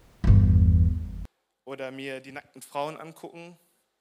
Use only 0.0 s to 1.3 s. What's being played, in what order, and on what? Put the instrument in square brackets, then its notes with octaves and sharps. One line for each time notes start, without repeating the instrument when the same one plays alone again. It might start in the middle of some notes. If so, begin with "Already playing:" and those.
[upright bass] G1 E2